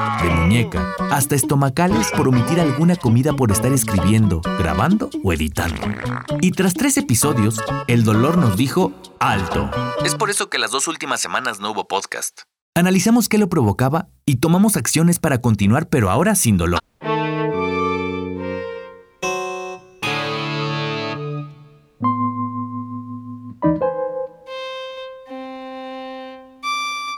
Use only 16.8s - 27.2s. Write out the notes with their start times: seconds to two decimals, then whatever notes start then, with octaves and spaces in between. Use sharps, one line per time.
17.03 D#3 A3
17.54 F#2 A4 D6
18.37 A#4 C5
19.23 F#3 C5
20.03 A2 D3 G#5 D#6
22.00 A2 B3 C6
23.62 D2 E3 D#4 D5 B5
23.81 B4 C5 G#5
24.48 C5
25.28 C4
26.64 D6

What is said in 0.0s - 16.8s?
de muñeca, hasta estomacales por omitir alguna comida por estar escribiendo, grabando o editando. Y tras tres episodios, el dolor nos dijo alto. Es por eso que las dos últimas semanas no hubo podcast. Analizamos qué lo provocaba y tomamos acciones para continuar, pero ahora sin dolor.